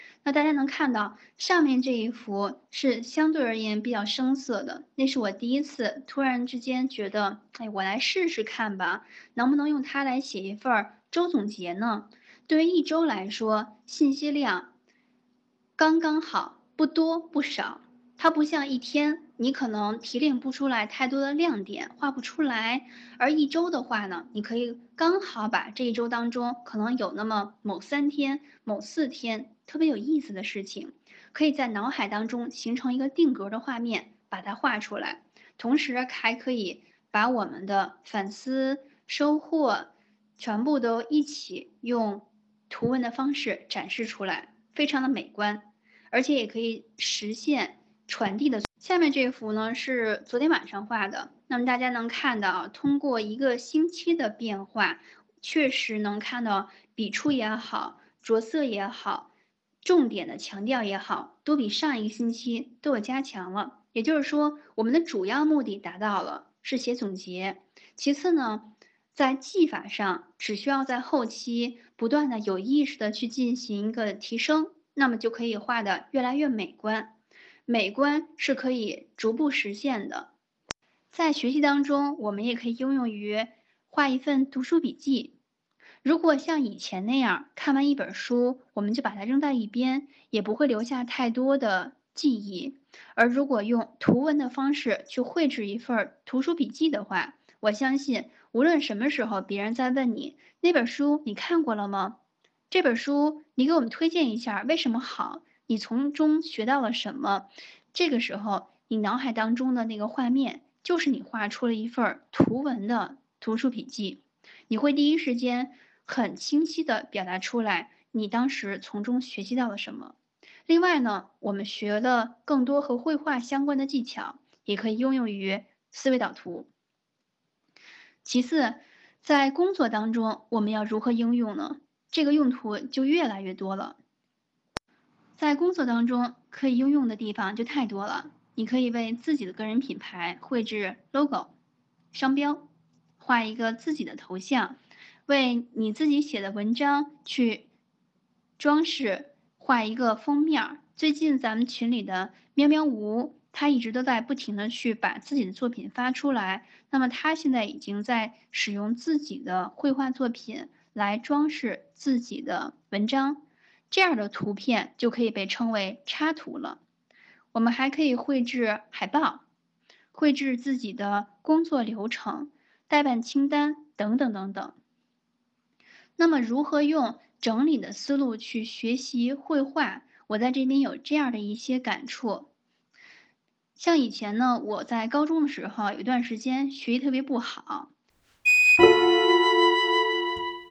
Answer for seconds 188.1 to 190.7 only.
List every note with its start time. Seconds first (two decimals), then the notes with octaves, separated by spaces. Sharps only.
188.46 D#7
188.79 F4 F#4 A4 B5